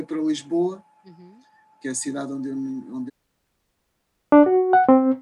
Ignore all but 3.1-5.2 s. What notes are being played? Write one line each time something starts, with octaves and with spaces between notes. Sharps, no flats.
D4
F#4
F#5
C4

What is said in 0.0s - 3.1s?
para Lisboa, uhum. que é a cidade onde eu, onde